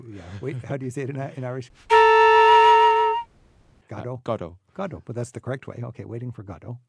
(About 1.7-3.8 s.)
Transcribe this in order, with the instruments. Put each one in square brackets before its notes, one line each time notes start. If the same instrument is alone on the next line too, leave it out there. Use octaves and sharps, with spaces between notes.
[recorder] A4 [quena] A#5